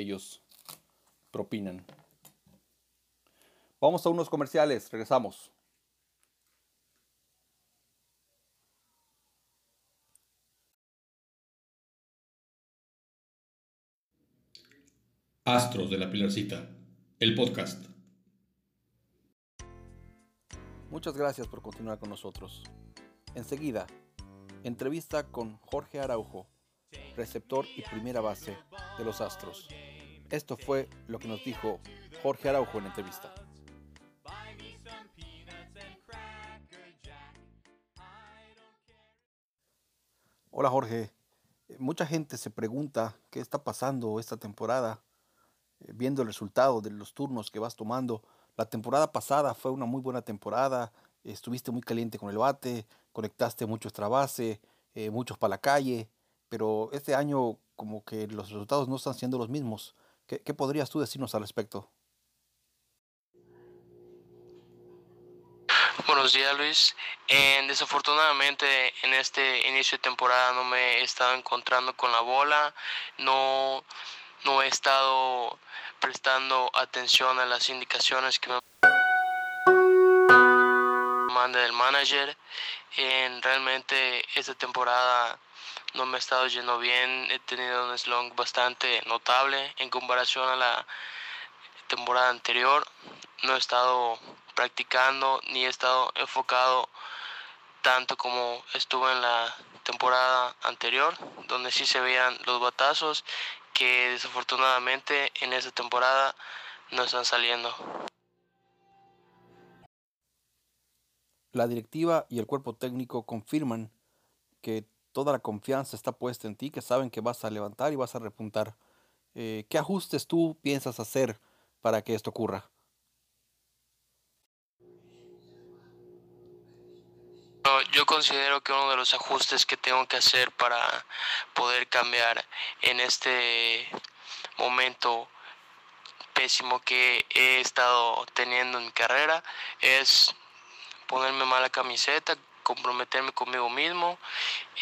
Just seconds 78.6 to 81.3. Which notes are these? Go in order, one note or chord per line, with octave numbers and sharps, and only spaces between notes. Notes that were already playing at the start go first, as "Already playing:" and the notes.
F#5
F#4
B3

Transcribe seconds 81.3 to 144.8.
manda el manager. En, realmente esta temporada no me ha estado yendo bien, he tenido un slong bastante notable en comparación a la temporada anterior. No he estado practicando ni he estado enfocado tanto como estuvo en la temporada anterior, donde sí se veían los batazos que desafortunadamente en esta temporada no están saliendo. La directiva y el cuerpo técnico confirman que toda la confianza está puesta en ti, que saben que vas a levantar y vas a repuntar. Eh, ¿Qué ajustes tú piensas hacer para que esto ocurra? Yo considero que uno de los ajustes que tengo que hacer para poder cambiar en este momento pésimo que he estado teniendo en mi carrera es ponerme mala camiseta, comprometerme conmigo mismo,